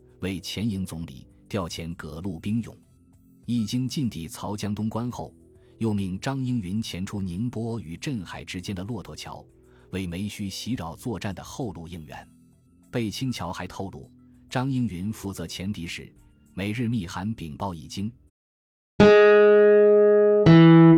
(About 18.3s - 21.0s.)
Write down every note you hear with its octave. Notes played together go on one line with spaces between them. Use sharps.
G#3
E3